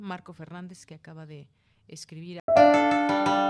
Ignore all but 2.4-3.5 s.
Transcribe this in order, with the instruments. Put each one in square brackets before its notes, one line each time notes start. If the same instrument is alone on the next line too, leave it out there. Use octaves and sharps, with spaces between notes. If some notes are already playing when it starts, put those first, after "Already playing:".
[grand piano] E5
[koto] D4 [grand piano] D5 F5
[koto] A4
A4
G3
G3